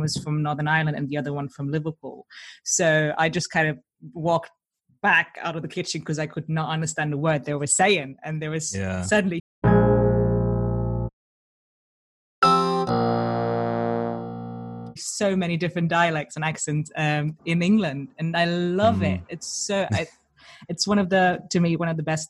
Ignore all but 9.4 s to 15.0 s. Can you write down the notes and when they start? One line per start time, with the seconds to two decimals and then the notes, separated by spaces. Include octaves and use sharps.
9.64 A#1 G#3 G#6
12.43 F3 C4 G4 E6
12.87 A#1 A#2